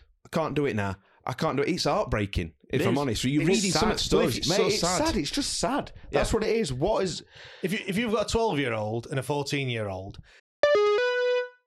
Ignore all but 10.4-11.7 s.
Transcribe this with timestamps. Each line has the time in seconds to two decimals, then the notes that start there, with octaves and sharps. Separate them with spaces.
10.63 D5
10.75 G#4
10.86 G#4
10.98 B4